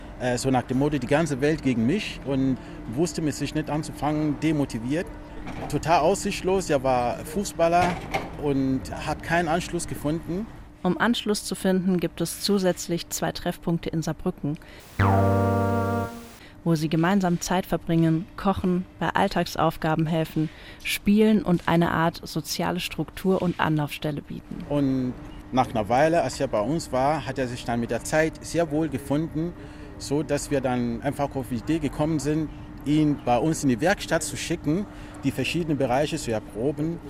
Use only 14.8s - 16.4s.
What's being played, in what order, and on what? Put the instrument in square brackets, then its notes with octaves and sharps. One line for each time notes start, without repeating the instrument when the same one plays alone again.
[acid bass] G2 [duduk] A#3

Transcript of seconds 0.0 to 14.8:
äh, so nach dem Motto, die ganze Welt gegen mich und wusste mit sich nicht anzufangen, demotiviert. Total aussichtslos, er war Fußballer und hat keinen Anschluss gefunden. Um Anschluss zu finden, gibt es zusätzlich zwei Treffpunkte in Saarbrücken,